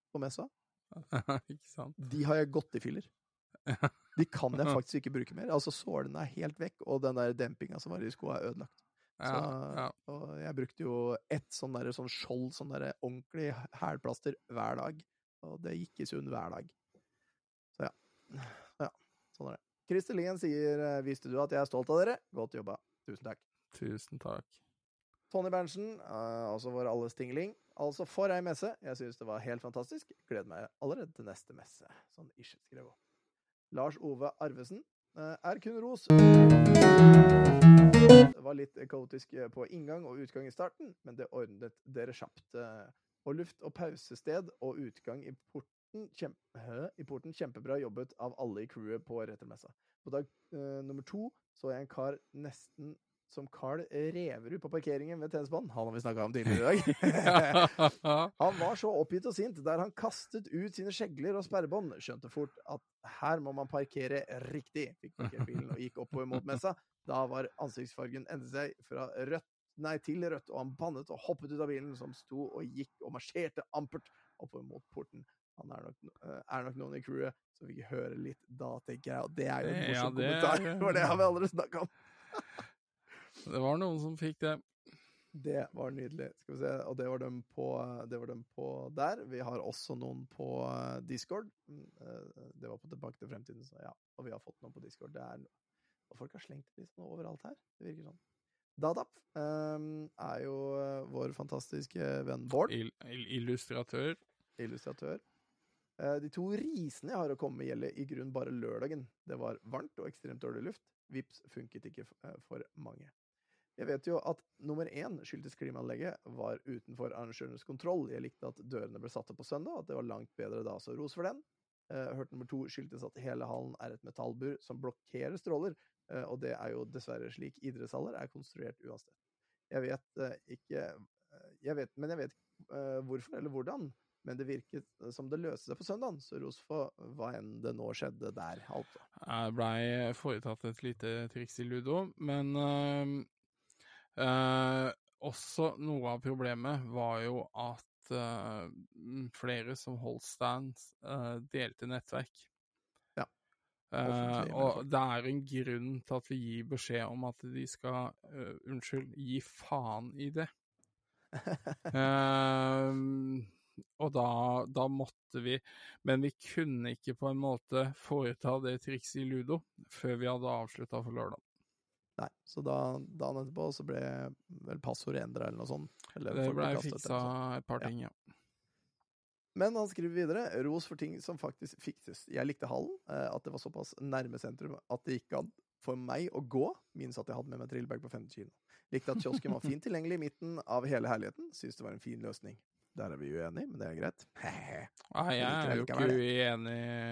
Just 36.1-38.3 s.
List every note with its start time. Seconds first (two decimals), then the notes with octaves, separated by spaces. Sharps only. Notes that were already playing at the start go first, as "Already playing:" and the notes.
Already playing: D#3 D#4
36.19 G#3
36.34 A#2
36.50 A#2
36.66 G#3
36.75 E4
36.81 C#3 F#3 F#4
36.98 E3
37.13 D#2
37.29 D#2
37.45 C#3
37.61 E3
37.77 D#2
37.93 D#2 A#3 A#4
38.09 C#3 B3 B4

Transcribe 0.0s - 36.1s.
på messa. ikke sant? De har jeg gått i filler. De kan jeg faktisk ikke bruke mer. Altså, sålene er helt vekk, og den der dempinga som var i skoa, er ødelagt. Så, Ja, ja. Og jeg brukte jo ett sånn der, sånn skjold, sånn der ordentlig hælplaster, hver dag. Og det gikk i sund hver dag. Så ja. ja. Sånn er det. Christer sier eh, 'Visste du at jeg er stolt av dere?' Godt jobba. Tusen takk. Tusen takk. Tony Berntsen, eh, altså vår alles tingling. Altså, for ei messe. Jeg synes det var helt fantastisk. Gleder meg allerede til neste messe. Sånn ish, skrev hun. Lars Ove Arvesen. Eh, er kun ros.